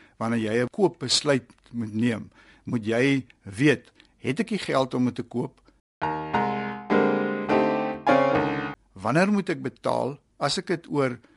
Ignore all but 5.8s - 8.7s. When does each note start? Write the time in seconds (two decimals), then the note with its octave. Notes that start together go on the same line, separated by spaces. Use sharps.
6.02 D#2 A#5
6.34 C2 G#3 A#5
6.90 D3 G3 G#3 A#3 C4
7.49 D3 A3 C4 D#4 G4
8.07 C#3 C4 C#4 D5 F5 G#5
8.31 C#2 D3 D#3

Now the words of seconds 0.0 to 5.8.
wanneer jy 'n koopbesluit moet neem, moet jy weet, het ek die geld om dit te koop?